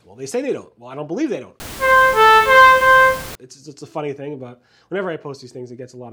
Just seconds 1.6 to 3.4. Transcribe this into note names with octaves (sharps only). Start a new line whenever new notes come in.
C5
A4
C5
C5